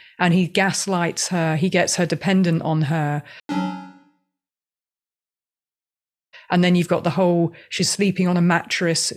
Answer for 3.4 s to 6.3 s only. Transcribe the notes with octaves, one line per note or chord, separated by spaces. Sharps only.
F#3 C#4 D4